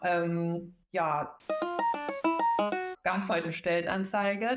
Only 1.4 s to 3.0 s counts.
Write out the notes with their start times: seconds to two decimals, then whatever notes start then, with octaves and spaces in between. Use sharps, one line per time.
1.49 D#5
1.62 F4
1.79 A#5
1.94 D4
2.09 C#5
2.24 E4
2.39 A#5
2.59 G#3
2.72 F#4